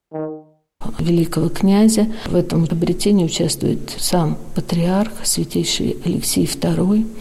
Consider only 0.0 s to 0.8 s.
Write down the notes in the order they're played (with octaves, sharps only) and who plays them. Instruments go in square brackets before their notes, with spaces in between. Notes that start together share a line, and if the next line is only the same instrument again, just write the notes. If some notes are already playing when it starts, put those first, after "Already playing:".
[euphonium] D#3